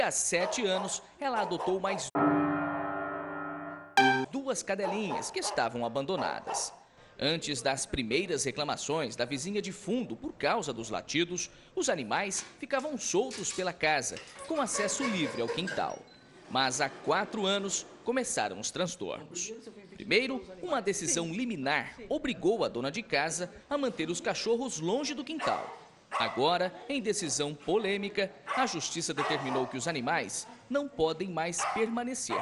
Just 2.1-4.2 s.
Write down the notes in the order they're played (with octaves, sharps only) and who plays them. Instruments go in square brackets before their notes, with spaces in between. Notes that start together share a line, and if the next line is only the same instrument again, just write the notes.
[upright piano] A1 D2 G2
[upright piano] C3 [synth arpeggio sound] G5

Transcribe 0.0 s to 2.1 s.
há 7 anos ela adotou mais